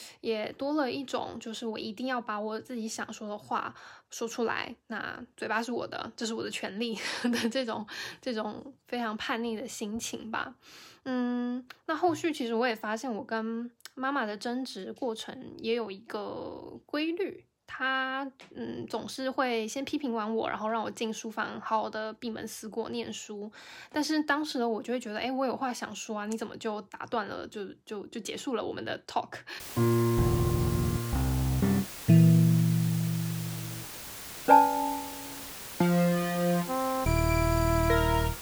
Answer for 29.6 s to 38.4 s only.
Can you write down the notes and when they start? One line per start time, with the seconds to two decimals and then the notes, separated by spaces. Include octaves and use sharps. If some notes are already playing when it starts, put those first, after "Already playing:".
29.77 A#2
30.18 F1 A#1 D#2
31.13 C2 C3
31.62 F#2 C3 G3
32.08 A#2 E3
34.48 C#4 B4 D5 G#5 A5
35.80 F3
36.69 C4
37.06 D#1 E4 D7
37.90 A#4